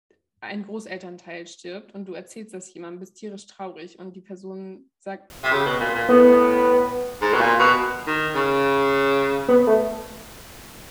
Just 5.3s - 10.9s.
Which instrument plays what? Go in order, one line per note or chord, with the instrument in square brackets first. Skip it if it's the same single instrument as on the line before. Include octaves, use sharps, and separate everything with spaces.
[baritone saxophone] C3
C#3
B2
A#2
A#2
[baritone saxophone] A2 [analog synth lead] B3
[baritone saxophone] G#2
B2
A#2
B2
D#3
C#3
[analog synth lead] B3
A3